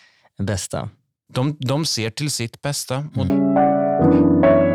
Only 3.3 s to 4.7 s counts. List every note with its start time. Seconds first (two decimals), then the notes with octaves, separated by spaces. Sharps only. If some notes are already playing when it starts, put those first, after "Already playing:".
Already playing: C#3 G3 C#4 E5
3.56 D5 F#5
3.99 F#2 E3 B3 D4
4.43 C#5 E5